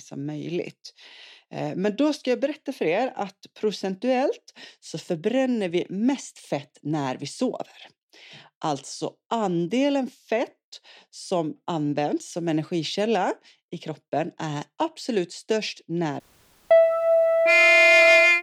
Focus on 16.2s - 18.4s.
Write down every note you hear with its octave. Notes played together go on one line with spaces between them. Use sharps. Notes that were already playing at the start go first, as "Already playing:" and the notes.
E5
F4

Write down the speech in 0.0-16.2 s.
som möjligt. Men då ska jag berätta för er att procentuellt så förbränner vi mest fett när vi sover. Alltså andelen fett som används som energikälla i kroppen är absolut störst när